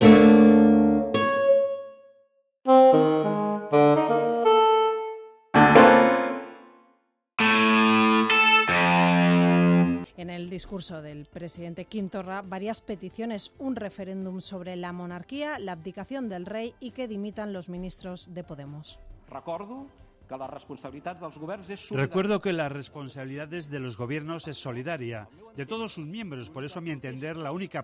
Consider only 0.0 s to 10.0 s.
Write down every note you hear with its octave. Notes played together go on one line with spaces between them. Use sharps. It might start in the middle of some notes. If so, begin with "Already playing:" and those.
D2 A3 A#3 D4 C#5 E5
C#5
C4
D#3
G#3
D3
D#4
A#3
A4
D2 D3
A#3 C4 C#4 F4 A4 B4
A2
A4
F2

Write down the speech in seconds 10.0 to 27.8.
En el discurso del presidente Quim Torra, varias peticiones, un referéndum sobre la monarquía, la abdicación del rey y que dimitan los ministros de Podemos. Recordo que les responsabilitats dels governs és Recuerdo que las responsabilidades de los gobiernos es solidaria, de todos sus miembros. Por eso, a mi entender, la única